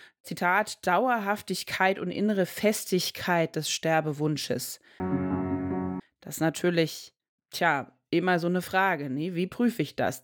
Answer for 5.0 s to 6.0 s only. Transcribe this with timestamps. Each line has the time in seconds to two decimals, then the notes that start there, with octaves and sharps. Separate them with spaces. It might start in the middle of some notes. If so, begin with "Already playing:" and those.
Already playing: F#2 F#3
5.11 C#3
5.31 F#2
5.50 F#2
5.70 F#3